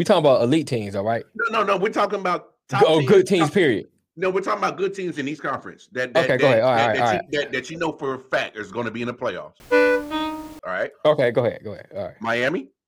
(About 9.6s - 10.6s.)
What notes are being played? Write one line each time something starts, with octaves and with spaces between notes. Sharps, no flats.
D4 B4
D#4